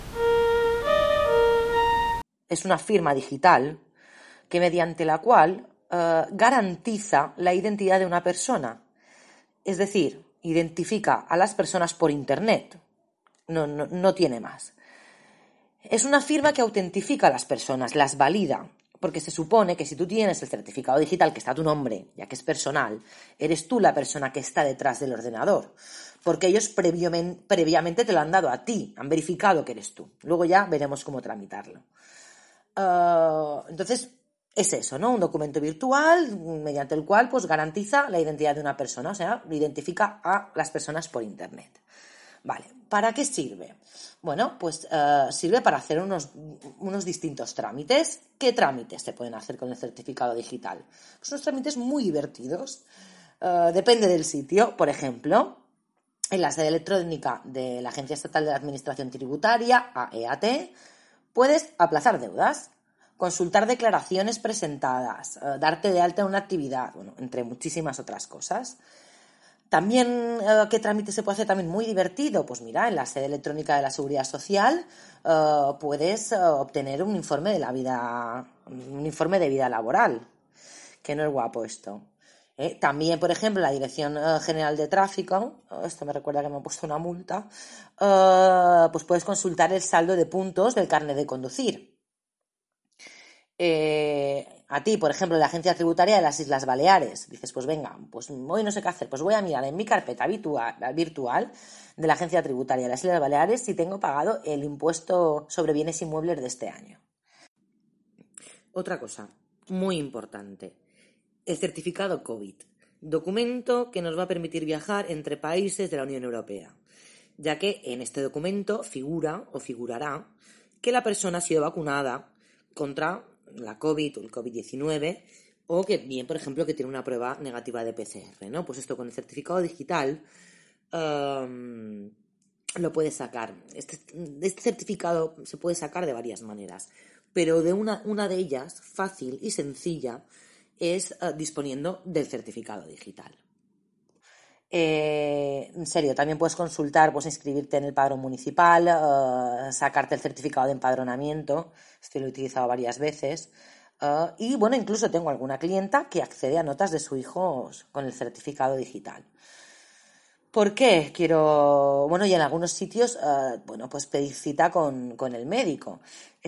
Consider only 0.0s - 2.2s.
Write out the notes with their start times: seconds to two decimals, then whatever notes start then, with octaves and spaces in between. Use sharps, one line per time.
0.16 A#4
0.85 D5 D#5
1.27 A#4
1.74 A#5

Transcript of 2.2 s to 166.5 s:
es una firma digital, que mediante la cual eh, garantiza la identidad de una persona. Es decir, identifica a las personas por Internet. No, no, tiene más. Es una firma que autentifica a las personas, las valida, porque se supone que si tú tienes el certificado digital que está a tu nombre, ya que es personal, eres tú la persona que está detrás del ordenador porque ellos previamente, te lo han dado a ti, han verificado que eres tú. Luego ya veremos cómo tramitarlo. Ah, entonces, es eso, ¿no? Un documento virtual mediante el cual pues, garantiza la identidad de una persona, o sea, identifica a las personas por Internet. Vale, ¿para qué sirve? Bueno, pues ah, sirve para hacer unos, unos, distintos trámites. ¿Qué trámites se pueden hacer con el certificado digital? Pues unos trámites muy divertidos. Ah, depende del sitio. Por ejemplo, en la sede electrónica de la Agencia Estatal de la Administración Tributaria, AEAT, puedes aplazar deudas, consultar declaraciones presentadas, eh, darte de alta en una actividad, bueno, entre muchísimas otras cosas. También, eh, ¿qué trámite se puede hacer también muy divertido? Pues mira, en la sede electrónica de la Seguridad Social eh, puedes obtener un informe de la vida, un informe de vida laboral, que no es guapo esto. ¿eh? También, por ejemplo, la Dirección eh, General de Tráfico, esto me recuerda que me han puesto una multa, eh, pues puedes consultar el saldo de puntos del carnet de conducir. A ti, por ejemplo, la Agencia Tributaria de las Islas Baleares, dices, pues venga, pues hoy no sé qué hacer, pues voy a mirar en mi carpeta virtual de la Agencia Tributaria de las Islas Baleares si tengo pagado el impuesto sobre bienes inmuebles de este año. Otra cosa muy importante, el certificado COVID, documento que nos va a permitir viajar entre países de la Unión Europea, ya que en este documento figura o figurará que la persona ha sido vacunada contra la COVID o el COVID-19 o que bien, por ejemplo, que tiene una prueba negativa de PCR, ¿no? Pues esto con el certificado digital um, lo puedes sacar. Este, este, certificado se puede sacar de varias maneras, pero de una, una de ellas, fácil y sencilla, es eh, disponiendo del certificado digital. Eh, en serio, también puedes consultar, puedes inscribirte en el padrón municipal, eh, sacarte el certificado de empadronamiento, esto lo he utilizado varias veces. y bueno, incluso tengo alguna clienta que accede a notas de su hijo con el certificado digital. ¿Por qué? Quiero, bueno, y en algunos sitios, eh, bueno, pues pedir cita con, el médico.